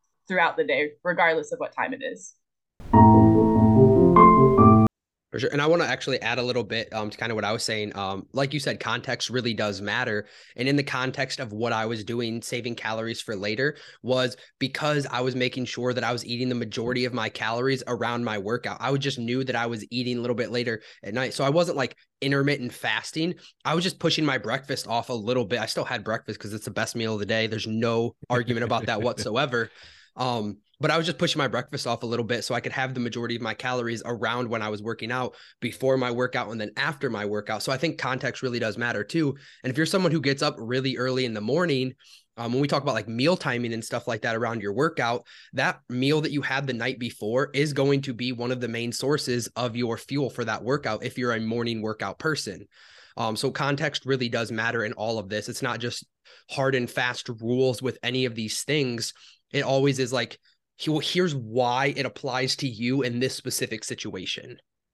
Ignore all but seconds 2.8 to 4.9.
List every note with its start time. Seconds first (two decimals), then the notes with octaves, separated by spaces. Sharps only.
2.93 A2 A#5
3.14 E3
3.35 A3
3.55 A2
3.75 C3
3.96 F3
4.16 A3 C6
4.37 C3
4.58 A2 D6